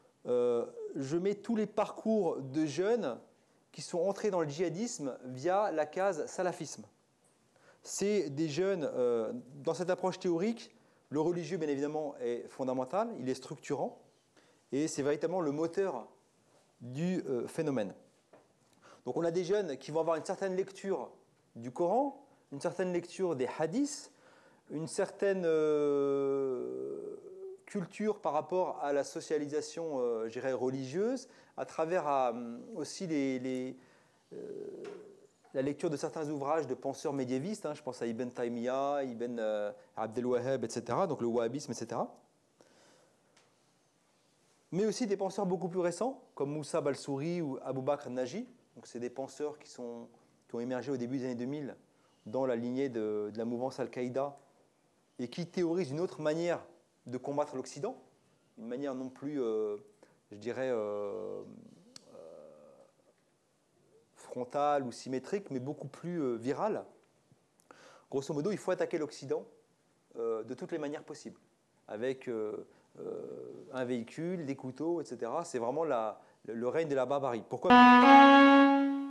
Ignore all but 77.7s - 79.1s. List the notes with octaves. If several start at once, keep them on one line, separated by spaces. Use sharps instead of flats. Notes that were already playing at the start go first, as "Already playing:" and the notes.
Already playing: B3
C#4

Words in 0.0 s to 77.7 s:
euh, je mets tous les parcours de jeunes qui sont entrés dans le djihadisme via la case salafisme. C'est des jeunes, euh, dans cette approche théorique, le religieux, bien évidemment, est fondamental, il est structurant, et c'est véritablement le moteur du euh, phénomène. Donc on a des jeunes qui vont avoir une certaine lecture du Coran, une certaine lecture des hadiths, une certaine euh, culture par rapport à la socialisation euh, religieuse, à travers euh, aussi la lecture de certains ouvrages de penseurs médiévistes, hein, je pense à Ibn Taymiyyah, Ibn Abdel Wahhab, etc., donc le wahhabisme, etc. Mais aussi des penseurs beaucoup plus récents, comme Moussa Balsouri ou Abu Bakr Naji, donc c'est des penseurs qui, sont, qui ont émergé au début des années 2000 dans la lignée de, la mouvance Al-Qaïda et qui théorisent une autre manière de combattre l'Occident, une manière non plus, euh, je dirais, euh, euh, frontale ou symétrique, mais beaucoup plus virale. Grosso modo, il faut attaquer l'Occident de toutes les manières possibles, avec un véhicule, des couteaux, etc. C'est vraiment la, le règne de la barbarie. Pourquoi?